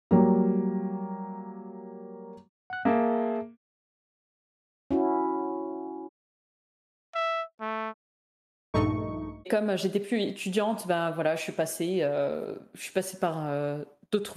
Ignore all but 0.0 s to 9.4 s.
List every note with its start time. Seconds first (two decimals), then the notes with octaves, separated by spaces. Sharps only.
0.11 F#3 G3 A#3
2.70 F#5 F#6
2.85 A#3 G#4 E5 A5
4.91 C#4 E4 F#4
7.15 E5
7.60 A3
8.74 A#1 G2 A3 D#4 C#6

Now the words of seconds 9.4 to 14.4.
comme j'étais plus étudiante, ben voilà, je suis passée, euh, je suis passée par euh, d'autres